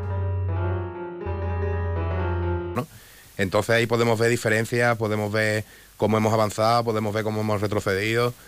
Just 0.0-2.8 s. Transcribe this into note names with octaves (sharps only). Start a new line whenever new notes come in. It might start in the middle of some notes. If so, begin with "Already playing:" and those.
Already playing: F#2 G3 G#3 A#3
G3
E3
F3
F#3
F3
G#3
F2 G3
G#3
G3
G#3
G3
E3
F#3
F3
F3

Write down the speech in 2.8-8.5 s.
¿no? Entonces ahí podemos ver diferencias, podemos ver cómo hemos avanzado, podemos ver cómo hemos retrocedido,